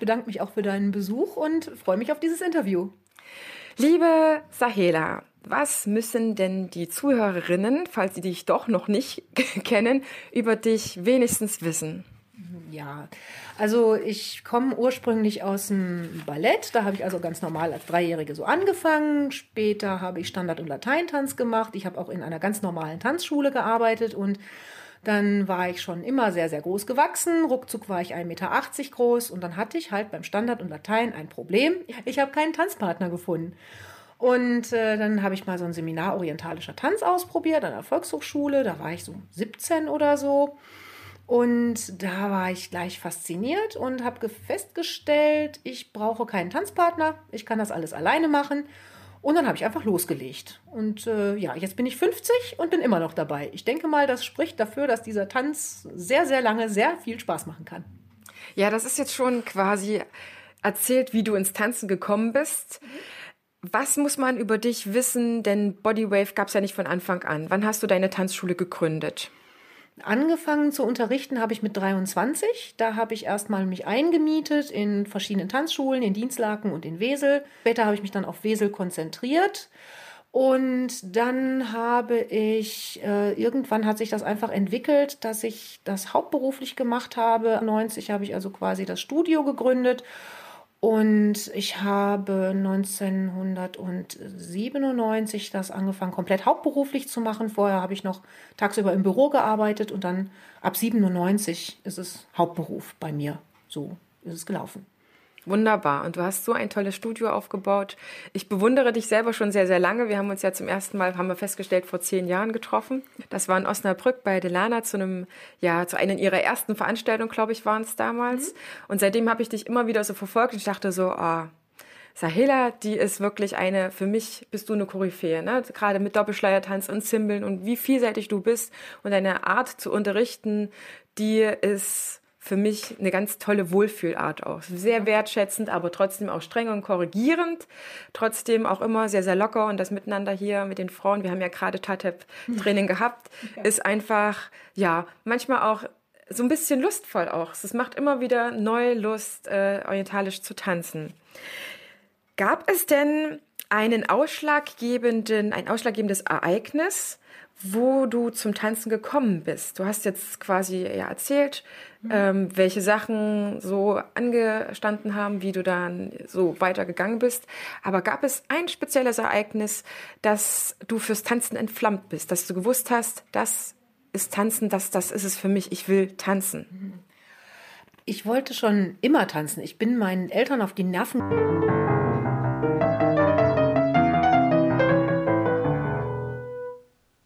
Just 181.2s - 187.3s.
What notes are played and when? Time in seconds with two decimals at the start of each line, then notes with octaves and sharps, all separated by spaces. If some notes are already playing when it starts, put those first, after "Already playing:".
Already playing: G2
181.31 G1 A#4
181.37 A4
181.49 E3
181.62 A4
181.68 G1
181.87 C2 G#4
182.06 A#2
182.25 C2
182.44 C2
182.62 D#3 A#4
182.81 A1 E5
183.00 D#3 E5
183.17 G2 D5
183.27 D#5
183.38 F1 E5
183.57 C#3 D#5
183.76 C#3 E5
183.94 E2 F5
184.13 E3 F5
184.23 F#5
184.32 C3 F5
184.51 E3 D#5
184.70 C2
184.79 C5
184.89 E3 C#5
185.08 E3 C#5
185.27 A2 C5
185.46 A1 B4
185.64 D2
185.84 E1